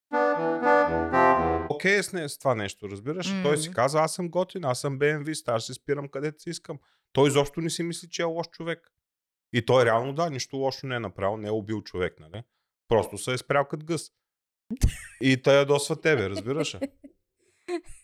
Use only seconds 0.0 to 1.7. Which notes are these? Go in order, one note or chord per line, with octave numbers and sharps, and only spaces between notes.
B3 D4
E3
B3 D4
E2
C3 F3 C4 G4
E2